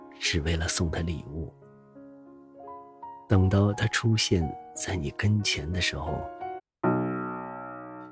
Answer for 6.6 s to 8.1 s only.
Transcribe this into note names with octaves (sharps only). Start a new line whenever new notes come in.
B1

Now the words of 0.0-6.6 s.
只为了送他礼物。等到他出现在你跟前的时候，